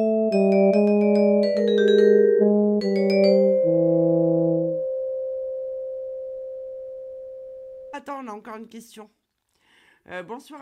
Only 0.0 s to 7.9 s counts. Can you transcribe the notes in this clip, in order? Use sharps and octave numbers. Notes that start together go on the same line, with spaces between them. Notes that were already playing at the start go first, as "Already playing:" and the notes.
Already playing: A3 E5
G3 D#5
D5
G#3 D#5
D#5
D5
D5
B4
G#3 A#4
G#4
G4
G#4
A#4
G#3
G3 B4
C#5
D5
C5
E3